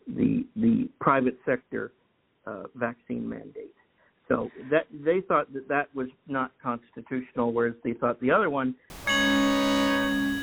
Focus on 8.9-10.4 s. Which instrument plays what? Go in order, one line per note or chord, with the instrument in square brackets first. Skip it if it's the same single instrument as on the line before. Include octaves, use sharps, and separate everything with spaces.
[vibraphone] G#3 C#4 [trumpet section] D#4 B4 C#5 [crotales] G#6 F#7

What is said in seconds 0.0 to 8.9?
the the private sector uh, vaccine mandate. So that they thought that that was not constitutional, whereas they thought the other one